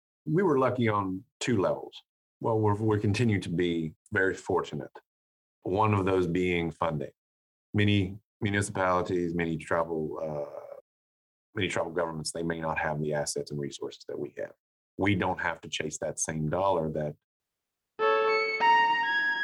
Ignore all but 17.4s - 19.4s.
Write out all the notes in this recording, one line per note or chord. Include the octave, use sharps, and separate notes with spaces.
A4 C#5
C#7
A#5
G#6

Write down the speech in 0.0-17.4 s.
we were lucky on two levels. Well, we're, we continue to be very fortunate. One of those being funding. Many municipalities, many tribal, uh, many tribal governments, they may not have the assets and resources that we have. We don't have to chase that same dollar that